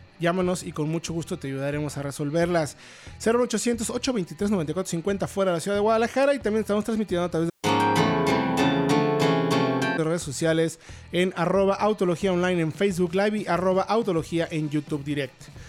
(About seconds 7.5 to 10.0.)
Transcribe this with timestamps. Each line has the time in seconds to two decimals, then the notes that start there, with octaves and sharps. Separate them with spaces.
7.64 G#2 F3 A#3 C#4 F#5
7.80 G5
7.95 E2 C#3 F3 A3 B5
8.27 F2 C3 E3 G3
8.57 E2 C#3 F3 A5
8.89 D3 F3 A3
9.20 C3 E3 G#3 C#4
9.51 C3 F3 A3 C#4
9.82 F3 G5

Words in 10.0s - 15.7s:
de redes sociales en arroba Autología Online en Facebook Live y arroba Autología en YouTube Direct.